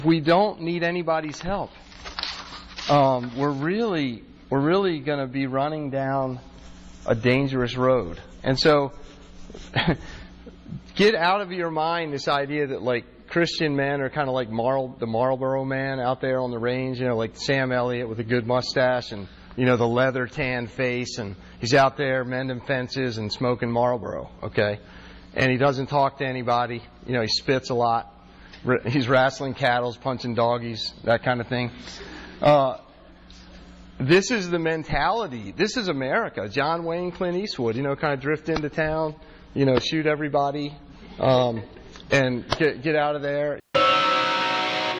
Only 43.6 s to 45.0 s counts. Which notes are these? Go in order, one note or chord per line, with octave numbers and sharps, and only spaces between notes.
F#3 D#4 C5 C#5 E6 F7